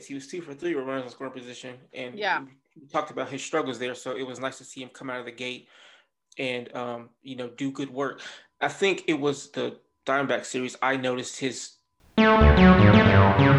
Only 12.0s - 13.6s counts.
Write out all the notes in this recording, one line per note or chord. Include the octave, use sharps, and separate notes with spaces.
A3
D2
F#3
G#2
A3
G2
C#3